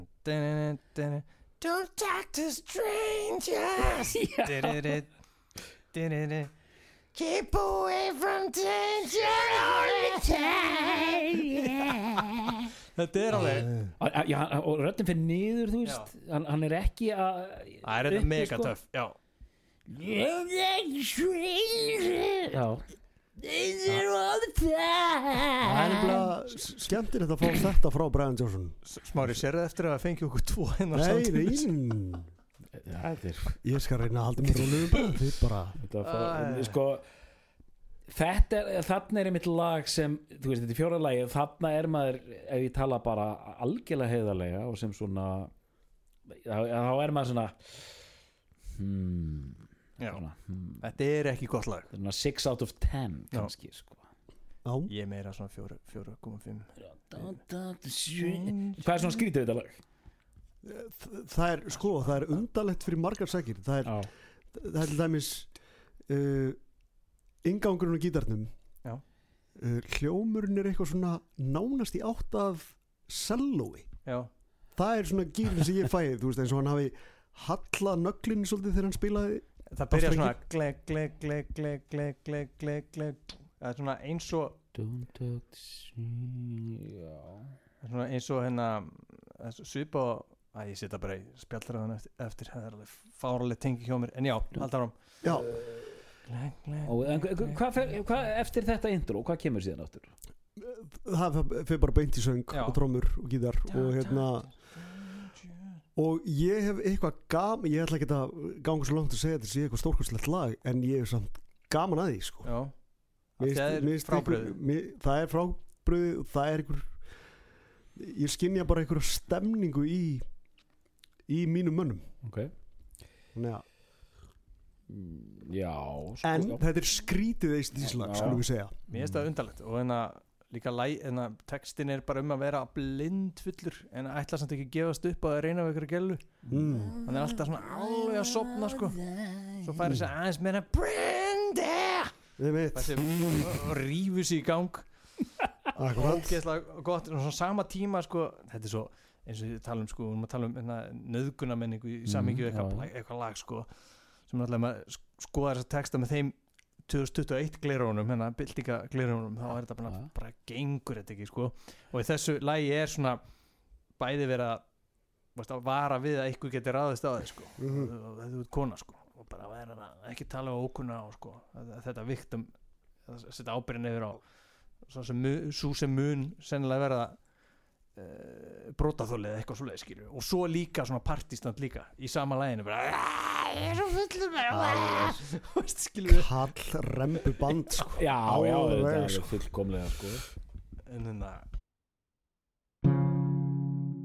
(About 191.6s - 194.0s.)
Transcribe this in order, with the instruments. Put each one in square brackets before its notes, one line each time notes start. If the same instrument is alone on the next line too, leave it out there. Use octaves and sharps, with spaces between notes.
[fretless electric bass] C#3 F3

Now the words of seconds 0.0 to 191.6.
Já, Don't talk to strangers Keep away from danger. All the time Þetta er alveg já, og röddin fyrir niður þú veist. Hann, hann er ekki að Það er þetta uppi, mega sko. töff Já. Já, það er nefnilega skemmtilegt að fá þetta frá Brian Johnson. Smári, sér það eftir að fengi okkur tvo hennar Nei, samtímis? nei, þetta er ég skal reyna að halda mér rólegum bara, þið bara Æ. sko þetta er, þarna er einmitt lag sem þú veist, þetta er fjóra lagi þarna er maður, ef ég tala bara algjörlega heiðarlega og sem svona þá, þá er maður svona hmm, Já. svona, hmm, Þetta er ekki gott lag svona 6 out of 10 Já. kannski sko Já, Ég er meira svona 4,5 hvað er svona skrítið þetta lag? Það er, sko, það er undalegt fyrir margar sækir það er, Já, það er til dæmis uh, ingangurinn á gítarnum uh, hljómurinn er eitthvað svona nánast í átt af sellói það er svona gírin sem ég fæði þú veist eins og hann hafi hallað nöglinn svolítið þegar hann spilaði það byrja svona gleg, gleg, gleg, gleg, gleg, gleg, gleg, gleg Það er svona eins og það er svona eins og hérna er svipa og Æ, ég setja bara í spjallræðan eftir, það er alveg fáraleg tengi hjá mér. En já, alltaf fer- hvað, eftir þetta intro, hvað kemur síðan áttur? það fyrir bara beint í söng Já. og trómur og gítar og hérna og ég hef eitthvað gaman ég ætla ekki að ganga svo langt að segja þetta sé eitthvað stórkostlegt lag en ég hef samt gaman að því sko. Já, Mér það er einhver- mér- það er frábröðu og það er einhver ég skinja bara einhverja stemningu í í mínum mönnum. Ok. Þannig að, Já, sko, en já. þetta er skrítið íslag, skulum við segja. Mér finnst það undarlegt og hérna líka læ, hérna, textin er bara um að vera blindfullur en ætla samt ekki að gefast upp að reyna við ykkur gælu mm. hann er alltaf svona alveg að sopna sko. Svo færi þessi aðeins meira Brenda þessi og rífur sig í gang. Akkurat. Ógeðslega gott. Og svona sama tíma sko þetta er svo eins og við talum sko að tala um hérna, nöðgunamenningu í samingju Mm, eitthvað, eitthvað lag sko sem náttúrulega maður skoðar þessa texta með þeim 2021 glerónum hérna byltinga glerónum þá er þetta bara, bara gengur þetta ekki sko. Og í þessu lagi er svona bæði veist, að vara við að eitthvað ráðist á þig sko. Og þetta er kona sko og bara vera að ekki tala á ókunna og sko að- að þetta viktum að setja ábyrðin yfir á. Svo sem, sú sem mun sennilega verða uh, brotaþólið eða eitthvað svoleið skilju og svo líka svona partístand líka í sama læginu bara "Ah, ég er svo fullur með skilju Kall rembu band sko. Já, já, Alveg, þetta er sko. fullkomlega sko. en hérna